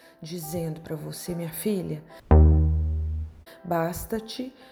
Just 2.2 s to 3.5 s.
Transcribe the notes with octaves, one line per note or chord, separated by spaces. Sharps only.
D#2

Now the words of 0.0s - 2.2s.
dizendo para você, minha filha,